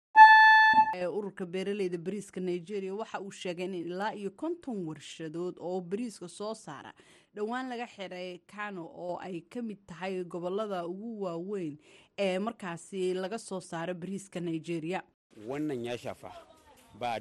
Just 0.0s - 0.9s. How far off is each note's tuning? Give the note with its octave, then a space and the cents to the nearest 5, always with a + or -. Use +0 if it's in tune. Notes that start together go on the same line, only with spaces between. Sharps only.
A5 -10